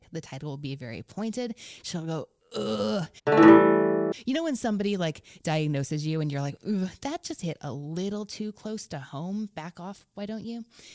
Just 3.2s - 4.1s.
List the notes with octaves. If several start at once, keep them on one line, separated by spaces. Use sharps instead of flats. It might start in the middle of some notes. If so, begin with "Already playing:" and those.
D3
A3
E3
A2
G3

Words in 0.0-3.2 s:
The title will be very pointed. She'll go, Ugh.